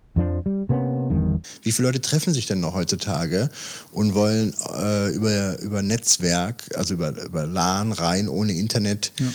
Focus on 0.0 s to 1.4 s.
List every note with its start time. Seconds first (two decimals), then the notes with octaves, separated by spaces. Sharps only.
0.16 F2 F3 D4
0.46 G3
0.69 C3 A#3 B3 C#4
1.10 G1 E2 G2 D#3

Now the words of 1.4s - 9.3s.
Wie viele Leute treffen sich denn noch heutzutage und wollen äh, über, über Netzwerk, also über, über LAN rein, ohne Internet,